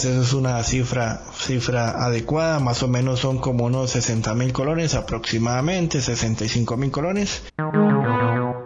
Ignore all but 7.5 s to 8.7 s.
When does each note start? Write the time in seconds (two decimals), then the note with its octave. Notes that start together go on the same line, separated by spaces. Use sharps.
7.59 D#3
7.73 D#3 G#3
7.89 C#3
8.04 A#2 B3
8.20 A#2
8.36 B2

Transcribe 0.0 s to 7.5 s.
Eso es una cifra, cifra adecuada. Más o menos son como unos 60 mil colones aproximadamente, 65 mil colones.